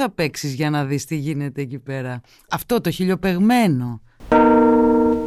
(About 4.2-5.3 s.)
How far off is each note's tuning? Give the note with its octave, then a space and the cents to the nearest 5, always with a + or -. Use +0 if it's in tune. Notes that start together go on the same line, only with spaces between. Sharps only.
B3 -30 D#4 +0 A#4 -30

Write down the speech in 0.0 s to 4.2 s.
θα παίξεις για να δεις τι γίνεται εκεί πέρα. Αυτό το χιλιοπεγμένο.